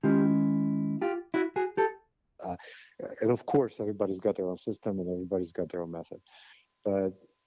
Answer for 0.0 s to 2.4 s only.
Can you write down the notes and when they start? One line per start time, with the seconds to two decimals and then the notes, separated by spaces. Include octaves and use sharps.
0.03 D#3 G#3 C#4 E4 F4 G4
1.02 F4 G4
1.34 E4 F#4
1.56 F#4 G#4
1.77 G4 A4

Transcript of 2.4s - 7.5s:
Uh, and of course, everybody's got their own system and everybody's got their own method, but